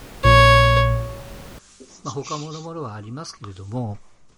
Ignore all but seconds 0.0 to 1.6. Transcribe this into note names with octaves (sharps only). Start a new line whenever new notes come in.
A#1 A#2 C#5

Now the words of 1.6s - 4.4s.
あ、他もろもろはありますけれども、